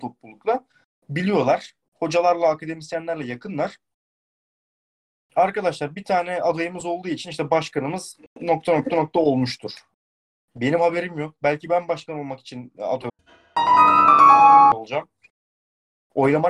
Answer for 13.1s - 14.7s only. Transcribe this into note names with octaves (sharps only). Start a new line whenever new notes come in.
A#5
B5
D#6
E6
E6
D6
C#6
G#5
G#5
C#6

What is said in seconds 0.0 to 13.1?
toplulukla biliyorlar. Hocalarla, akademisyenlerle yakınlar. Arkadaşlar bir tane adayımız olduğu için işte başkanımız nokta nokta nokta olmuştur. Benim haberim yok. Belki ben başkan olmak için aday